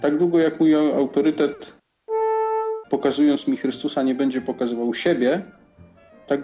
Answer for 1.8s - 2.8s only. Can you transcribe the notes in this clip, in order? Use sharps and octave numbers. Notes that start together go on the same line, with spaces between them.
A4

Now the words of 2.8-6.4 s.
pokazując mi Chrystusa nie będzie pokazywał siebie, tak